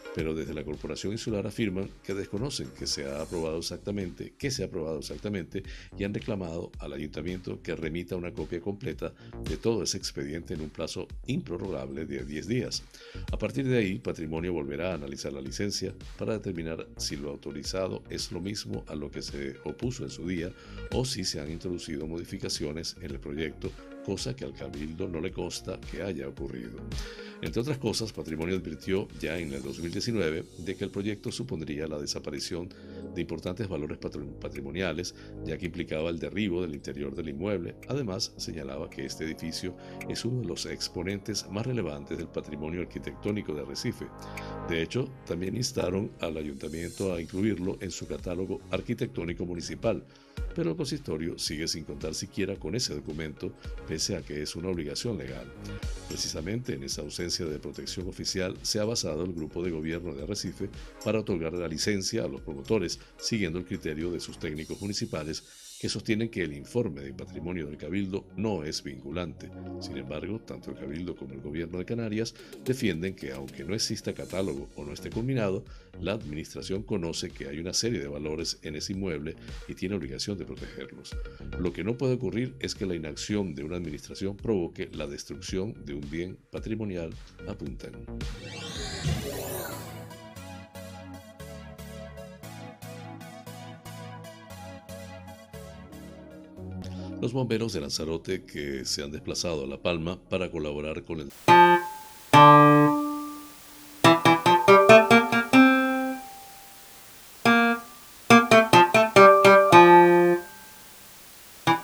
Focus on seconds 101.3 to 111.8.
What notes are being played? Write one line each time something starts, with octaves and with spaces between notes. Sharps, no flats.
F3
D3
E3
E3
F3
G3
A3
A#3
A#3
C4
A#3
A#3
A3
F3
A3
G3
G3
F3
E3